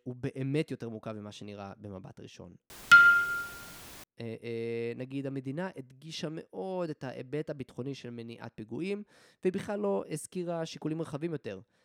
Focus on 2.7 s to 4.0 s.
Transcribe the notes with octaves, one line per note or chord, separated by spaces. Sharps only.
F6